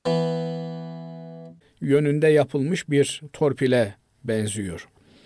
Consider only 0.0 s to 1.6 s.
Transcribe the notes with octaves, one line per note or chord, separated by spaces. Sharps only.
E3 B3